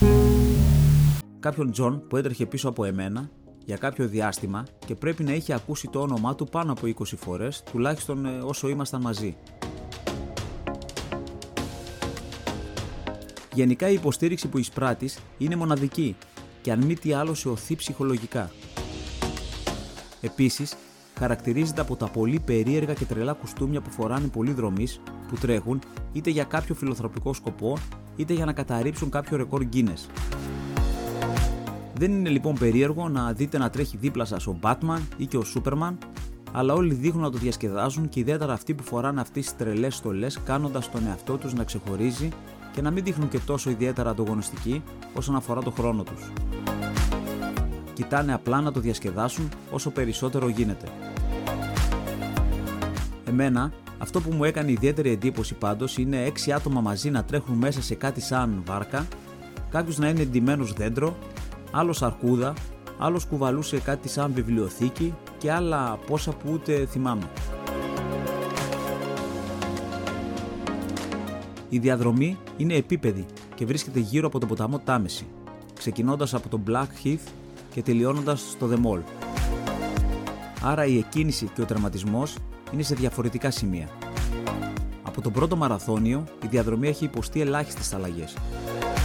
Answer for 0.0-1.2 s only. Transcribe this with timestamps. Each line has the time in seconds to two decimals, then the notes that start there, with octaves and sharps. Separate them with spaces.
0.02 C2 B2 G#3
0.54 D1 G#1 D2